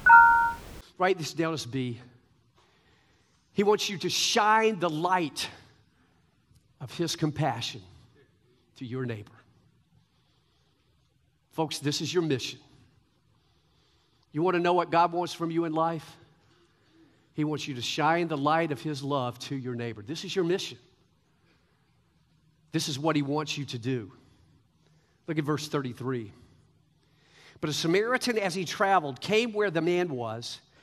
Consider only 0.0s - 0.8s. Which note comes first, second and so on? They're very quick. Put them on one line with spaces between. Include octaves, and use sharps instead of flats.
F#6 A#5 F6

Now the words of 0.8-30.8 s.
write this down as B. He wants you to shine the light of His compassion to your neighbor. Folks, this is your mission. You want to know what God wants from you in life? He wants you to shine the light of His love to your neighbor. This is your mission. This is what He wants you to do. Look at verse 33. But a Samaritan, as he traveled, came where the man was,